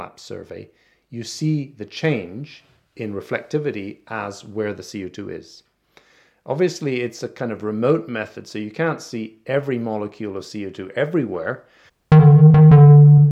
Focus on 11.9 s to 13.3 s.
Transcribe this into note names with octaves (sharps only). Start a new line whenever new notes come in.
D#3
D3
D#3
D#3
D3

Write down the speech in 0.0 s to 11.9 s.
lapse survey, you see the change in reflectivity as where the CO2 is. Obviously, it's a kind of remote method, so you can't see every molecule of CO2 everywhere,